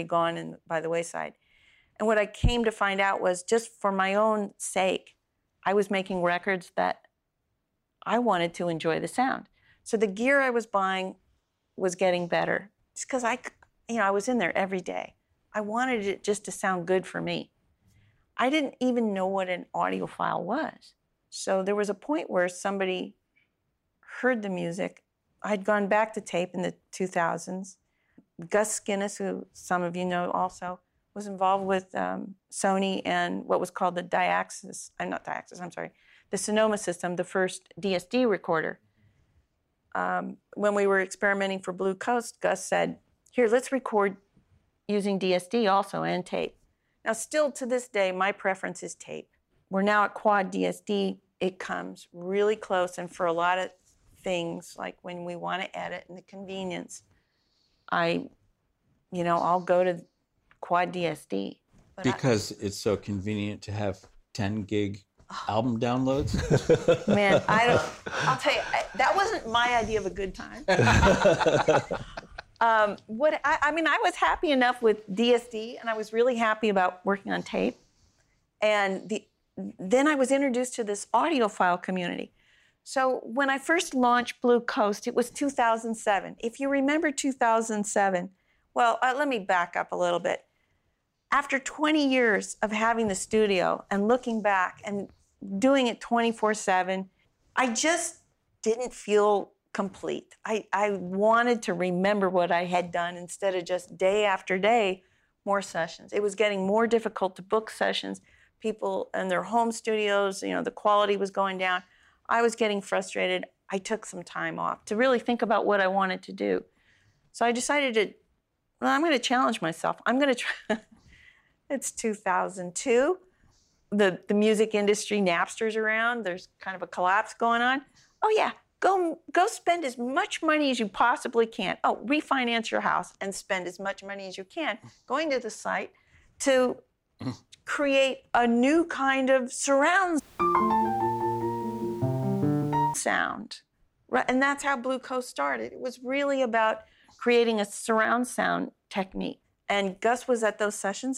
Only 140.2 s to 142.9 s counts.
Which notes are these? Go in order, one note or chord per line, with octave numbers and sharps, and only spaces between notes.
F3 D6
A3 C6
A5
A#2 G5
A#2 A5
A#2 A5
A#2 A#5
A3
F3
C3
G3
D3
D3
A#5